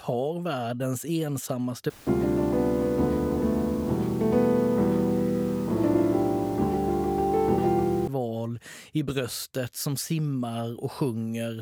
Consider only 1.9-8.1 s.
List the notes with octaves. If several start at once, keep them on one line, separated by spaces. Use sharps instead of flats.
D2 C3 G3 F4
D4
D4
B3
B3
E1 D2 D3 F3 B3
B3
A3
E2 B2 G3
A3
B3
E2 B2 G3
B1 A2 F3
E4
D4
F4
E4
G4
D2 D3 G3 G4
G4
F4
G4
G4
A4
E2 B2 G3 G4
G4
F4
G4